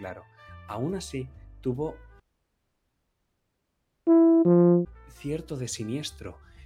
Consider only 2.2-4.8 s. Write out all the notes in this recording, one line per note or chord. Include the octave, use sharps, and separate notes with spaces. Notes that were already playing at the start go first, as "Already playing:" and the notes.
E4
F3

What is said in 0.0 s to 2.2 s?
claro. Aún así, tuvo